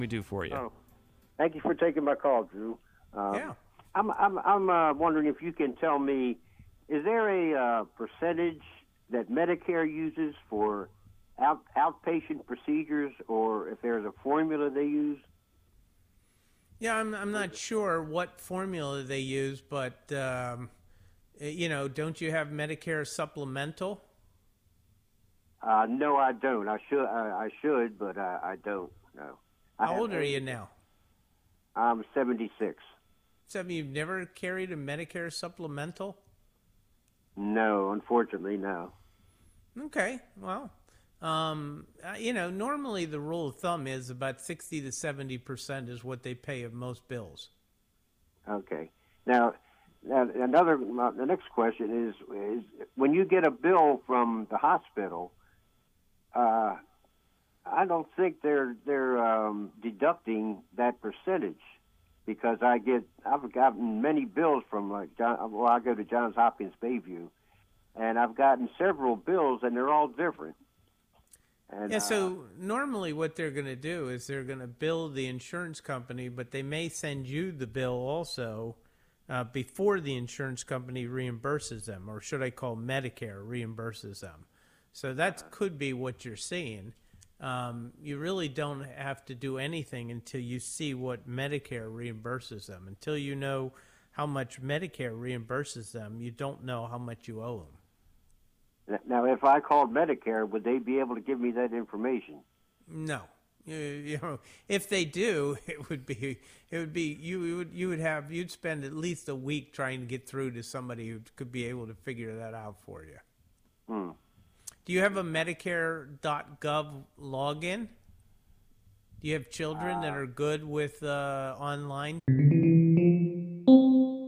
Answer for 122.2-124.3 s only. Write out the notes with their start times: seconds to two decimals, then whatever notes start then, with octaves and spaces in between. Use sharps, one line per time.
122.28 C3
122.39 D3
122.51 E3
122.63 E3
122.97 F3
123.68 C4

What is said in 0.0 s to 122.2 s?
we do for you? Oh, thank you for taking my call, Drew. Uh, yeah. I'm I'm I'm uh, wondering if you can tell me, is there a uh, percentage that Medicare uses for out, outpatient procedures, or if there's a formula they use? Yeah, I'm, I'm not sure what formula they use, but, um, eh, you know, don't you have Medicare supplemental? Uh, no, I don't. I should I, I should, but I, I don't. No. I How old are you now? I'm 76. So you've never carried a Medicare supplemental? No, unfortunately, no. Okay, well, um, uh, you know, normally the rule of thumb is about 60 to 70% is what they pay of most bills. Okay. Now, now another uh, the next question is is when you get a bill from the hospital, uh, I don't think they're they're um, deducting that percentage because I get I've gotten many bills from like John. Well, I go to Johns Hopkins Bayview, and I've gotten several bills, and they're all different. And, Yeah, uh, so normally what they're going to do is they're going to bill the insurance company, but they may send you the bill also uh, before the insurance company reimburses them, or should I call Medicare reimburses them. So that could be what you're seeing. Um, you really don't have to do anything until you see what Medicare reimburses them. Until you know how much Medicare reimburses them, you don't know how much you owe them. now, if I called Medicare, would they be able to give me that information? No. You, you know, if they do, it would be it would be you you would you would have you'd spend at least a week trying to get through to somebody who could be able to figure that out for you. Hmm. Do you have a Medicare.gov login? Do you have children that are good with uh, online